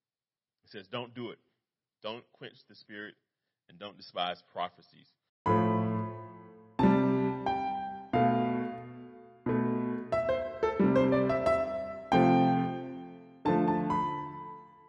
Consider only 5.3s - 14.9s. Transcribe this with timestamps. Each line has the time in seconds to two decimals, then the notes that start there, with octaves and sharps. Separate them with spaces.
5.46 A2 F3 A3 B5
6.79 C3 G3 A5
7.46 G5
8.13 B2 A3 F5
9.46 B2 A3
10.12 E5
10.29 C5
10.63 A4
10.79 C3 G3
10.96 C5
11.12 D5
11.29 E5
11.46 E5
12.12 C3 F3 A3 G5
13.45 D3 F3 A3 A5
13.68 A5
13.90 B5